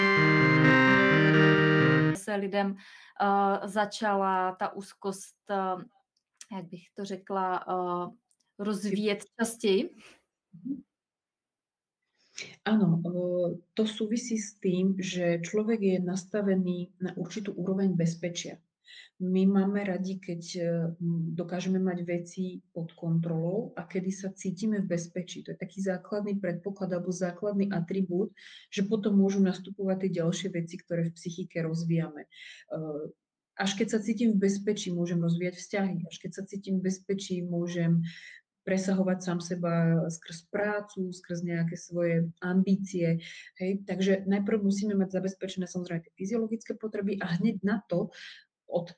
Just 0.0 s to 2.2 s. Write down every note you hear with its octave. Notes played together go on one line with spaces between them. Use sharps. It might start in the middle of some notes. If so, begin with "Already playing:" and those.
Already playing: G3 C6
D#3
C3
C4 A#5
G3
D5
D#3
G3 A#4
D#3
C3